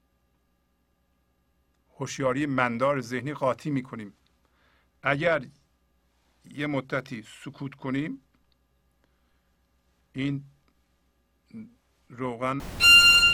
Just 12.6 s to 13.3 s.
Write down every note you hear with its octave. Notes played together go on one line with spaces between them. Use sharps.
F6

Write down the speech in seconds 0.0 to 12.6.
هوشیاری مندار ذهنی قاطی می‌کنیم. اگر یه مدتی سکوت کنیم این روغن